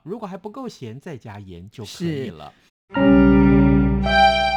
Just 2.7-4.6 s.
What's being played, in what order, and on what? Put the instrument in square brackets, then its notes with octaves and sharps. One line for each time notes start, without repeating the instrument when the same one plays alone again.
[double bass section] B1 C#3 [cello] G3 [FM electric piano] C#4 A#5 F6
[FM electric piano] E5 [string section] G5